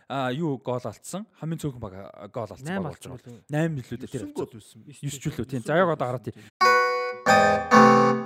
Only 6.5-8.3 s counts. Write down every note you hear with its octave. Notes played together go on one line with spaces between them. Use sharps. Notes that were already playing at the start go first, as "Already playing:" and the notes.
F#4 B4
E2 G#2 G5 A5 D#6
C3 E3 A3 B3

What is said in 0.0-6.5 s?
юу гол алдсан. Хамгийн цөөхөн баг гол алдсан болж байгаа. 8 билүү дээ тэр. 9 гол байсан. 9 ч үлээ тийм. За яг одоо хараад тийм.